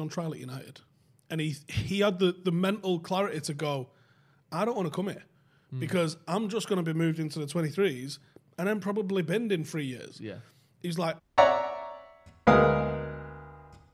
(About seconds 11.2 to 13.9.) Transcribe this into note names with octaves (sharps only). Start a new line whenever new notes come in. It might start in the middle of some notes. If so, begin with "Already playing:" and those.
C#5 D5 E5 F#5 A#5
D2 G#3 B3 A#4 F5 D#6